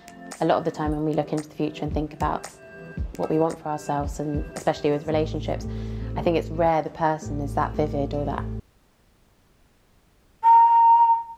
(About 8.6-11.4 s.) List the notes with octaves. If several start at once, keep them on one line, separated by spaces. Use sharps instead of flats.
A#5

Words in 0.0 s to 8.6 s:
a lot of the time when we look into the future and think about what we want for ourselves, and especially with relationships, I think it's rare the person is that vivid or that